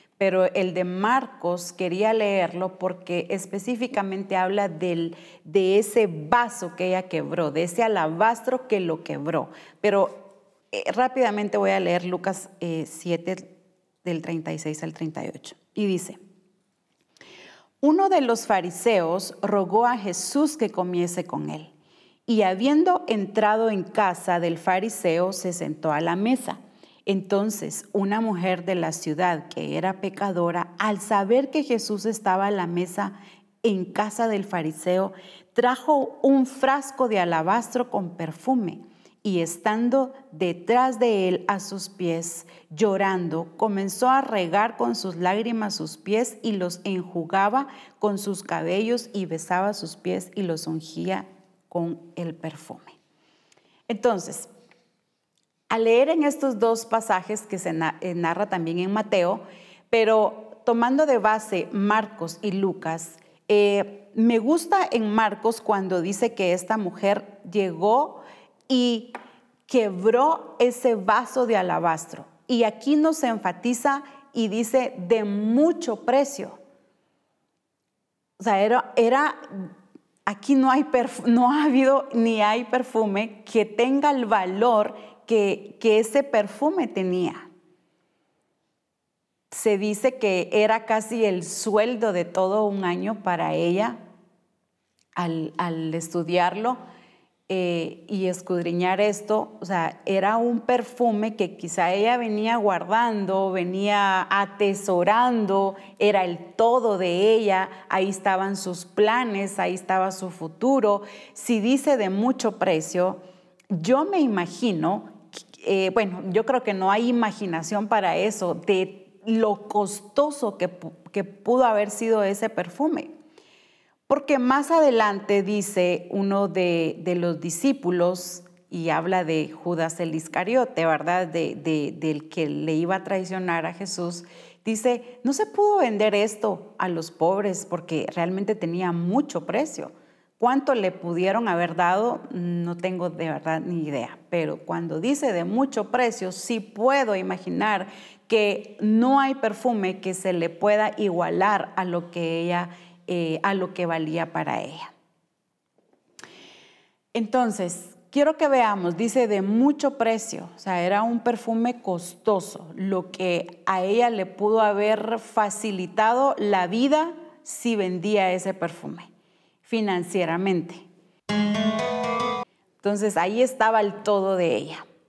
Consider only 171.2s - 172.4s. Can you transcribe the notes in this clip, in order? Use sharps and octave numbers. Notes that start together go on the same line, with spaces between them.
G#3
A3
B3
A#3
B3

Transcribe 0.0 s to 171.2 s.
pero el de Marcos quería leerlo porque específicamente habla del, de ese vaso que ella quebró, de ese alabastro que lo quebró. Pero eh, rápidamente voy a leer Lucas 7 eh, del 36 al 38. Y dice, Uno de los fariseos rogó a Jesús que comiese con él, y habiendo entrado en casa del fariseo, se sentó a la mesa. Entonces una mujer de la ciudad que era pecadora, al saber que Jesús estaba a la mesa en casa del fariseo, trajo un frasco de alabastro con perfume y estando detrás de él a sus pies, llorando, comenzó a regar con sus lágrimas sus pies y los enjugaba con sus cabellos y besaba sus pies y los ungía con el perfume. Entonces, al leer en estos dos pasajes que se eh, narra también en Mateo, pero tomando de base Marcos y Lucas, eh, me gusta en Marcos cuando dice que esta mujer llegó y quebró ese vaso de alabastro. Y aquí nos enfatiza y dice de mucho precio. O sea, era, aquí no, no ha habido ni hay perfume que tenga el valor que, ese perfume tenía. Se dice que era casi el sueldo de todo un año para ella al, al estudiarlo eh, y escudriñar esto, o sea, era un perfume que quizá ella venía guardando, venía atesorando, era el todo de ella, ahí estaban sus planes, ahí estaba su futuro. Si dice de mucho precio, yo me imagino, eh, bueno, yo creo que no hay imaginación para eso, de lo costoso que, pudo haber sido ese perfume. Porque más adelante dice uno de, los discípulos y habla de Judas el Iscariote, ¿verdad? De, del que le iba a traicionar a Jesús. Dice, no se pudo vender esto a los pobres porque realmente tenía mucho precio. ¿Cuánto le pudieron haber dado? No tengo de verdad ni idea. Pero cuando dice de mucho precio, sí puedo imaginar que no hay perfume que se le pueda igualar a lo que ella eh, a lo que valía para ella. Entonces, quiero que veamos, dice de mucho precio, o sea, era un perfume costoso, lo que a ella le pudo haber facilitado la vida si vendía ese perfume financieramente.